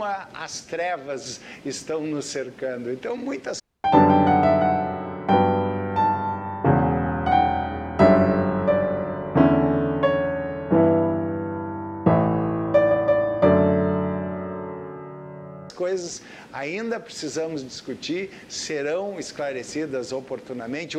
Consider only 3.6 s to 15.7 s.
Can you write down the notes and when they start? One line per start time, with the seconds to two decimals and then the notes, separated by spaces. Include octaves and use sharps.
3.84 G5
3.92 F#2 D3 G3 B3 D4 A5
4.10 G5
4.27 F#5
4.43 E5
4.61 F#5
5.29 G2 F#3 B3 G5
5.96 A5
6.64 E1 E2 C#3
7.26 F#5
7.32 G5
7.99 G1 F#2 D3 G3 E5
8.68 D5
9.35 E2 D3 A3 C#4 E4
10.03 C#5
10.71 G2 E3 B3 E4
12.06 A1 A2 E3 E5
12.74 D5
12.91 D5
13.08 D5
13.42 F#2 D3 A3 D5